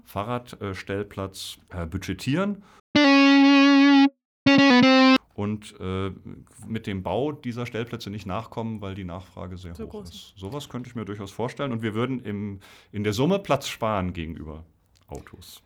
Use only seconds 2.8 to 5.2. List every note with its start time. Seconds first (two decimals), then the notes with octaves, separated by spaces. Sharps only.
2.96 D4
3.04 C#4
4.47 C#4
4.58 C#4
4.70 B3
4.83 C4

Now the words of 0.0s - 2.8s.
Fahrradstellplatz äh, budgetieren